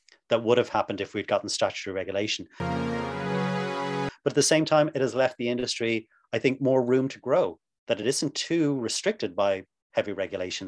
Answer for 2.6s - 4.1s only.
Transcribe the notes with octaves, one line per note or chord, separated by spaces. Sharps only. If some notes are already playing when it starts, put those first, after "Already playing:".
Already playing: F2 C#3 F3 A#3 A#4
C#3 F#3 C#4 G#4 B4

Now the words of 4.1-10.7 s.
But at the same time, it has left the industry, I think, more room to grow, that it isn't too restricted by heavy regulation.